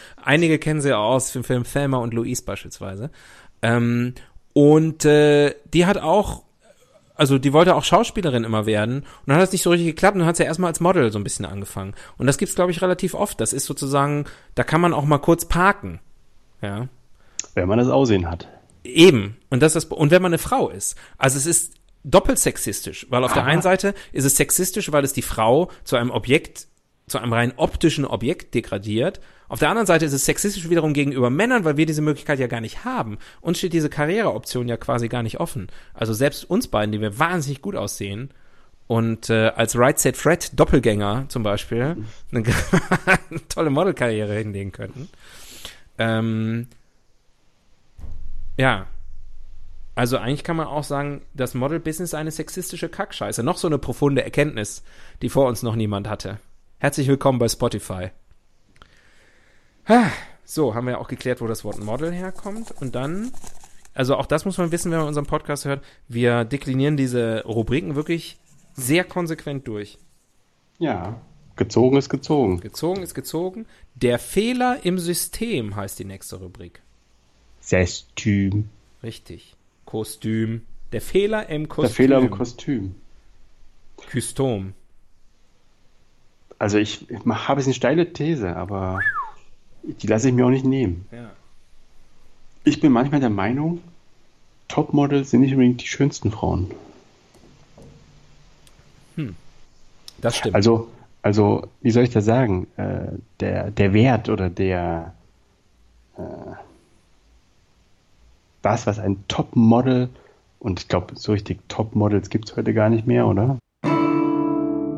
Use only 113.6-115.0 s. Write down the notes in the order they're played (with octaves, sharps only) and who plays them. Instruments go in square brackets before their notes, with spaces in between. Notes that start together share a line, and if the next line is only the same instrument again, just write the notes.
[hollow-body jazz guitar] C#2 D3 E4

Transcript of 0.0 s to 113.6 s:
Einige kennen sie auch aus dem Film Thelma und Louise beispielsweise. Ähm, und äh, die hat auch, also die wollte auch Schauspielerin immer werden und dann hat das nicht so richtig geklappt und dann hat sie erstmal als Model so ein bisschen angefangen. Und das gibt's glaube ich relativ oft. Das ist sozusagen, da kann man auch mal kurz parken. Ja. Wenn man das Aussehen hat. Eben. Und das ist, und wenn man eine Frau ist. Also es ist doppelt sexistisch, weil auf der einen Seite ist es sexistisch, weil es die Frau zu einem Objekt, zu einem rein optischen Objekt degradiert. Auf der anderen Seite ist es sexistisch wiederum gegenüber Männern, weil wir diese Möglichkeit ja gar nicht haben. Uns steht diese Karriereoption ja quasi gar nicht offen. Also selbst uns beiden, die wir wahnsinnig gut aussehen und äh, als Right Set Fred Doppelgänger zum Beispiel eine, eine tolle Modelkarriere hinlegen könnten. Ähm, ja. Also eigentlich kann man auch sagen, das Model-Business ist eine sexistische Kackscheiße. Noch so eine profunde Erkenntnis, die vor uns noch niemand hatte. Herzlich willkommen bei Spotify. So, haben wir auch geklärt, wo das Wort Model herkommt. Und dann, also auch das muss man wissen, wenn man unseren Podcast hört, wir deklinieren diese Rubriken wirklich sehr konsequent durch. Ja. Gezogen ist gezogen. Gezogen ist gezogen. Der Fehler im System heißt die nächste Rubrik. Sestüm. Richtig. Kostüm. Der Fehler im Kostüm. Der Fehler im Kostüm. Kostüm. Also ich, ich habe jetzt eine steile These, aber die lasse ich mir auch nicht nehmen. Ja. Ich bin manchmal der Meinung, Topmodels sind nicht unbedingt die schönsten Frauen. Das stimmt. Also, also, wie soll ich das sagen? Äh, der, der Wert oder der äh, das, was ein Topmodel und ich glaube, so richtig Topmodels gibt es heute gar nicht mehr, oder?